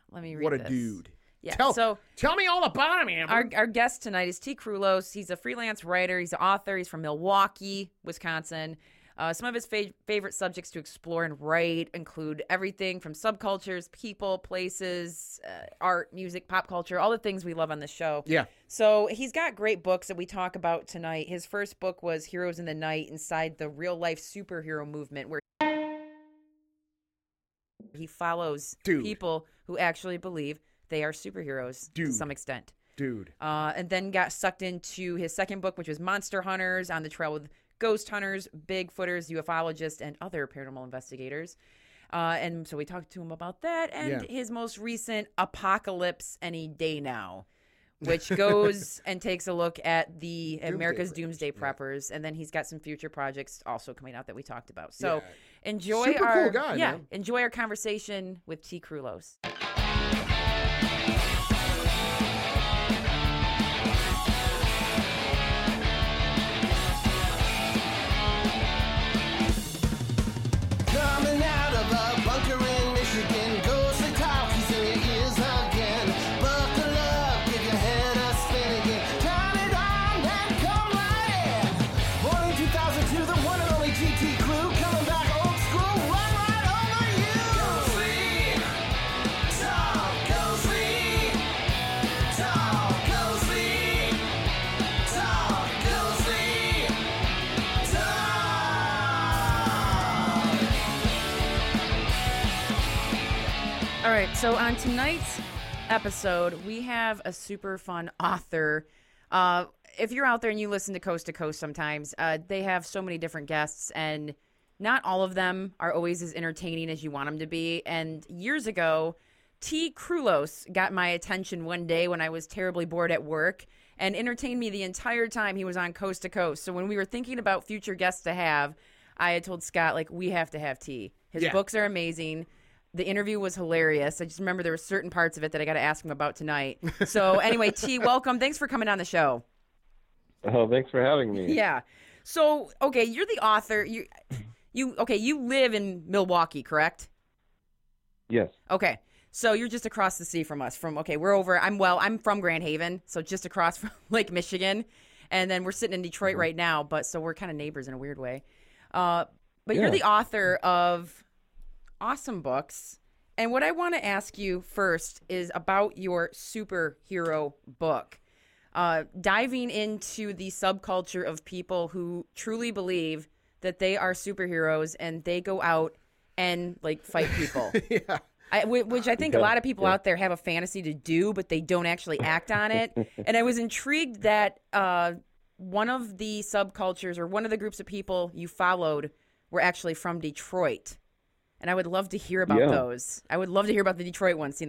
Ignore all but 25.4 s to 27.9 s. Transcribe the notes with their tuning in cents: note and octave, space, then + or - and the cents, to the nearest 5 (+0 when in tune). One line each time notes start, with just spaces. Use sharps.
D#4 -30 A5 +45